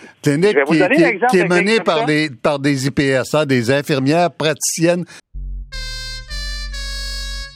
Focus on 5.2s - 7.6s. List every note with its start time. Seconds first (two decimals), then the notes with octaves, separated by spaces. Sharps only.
5.34 F#1
5.73 D#1 C5
6.30 F#1 D5
6.74 C#5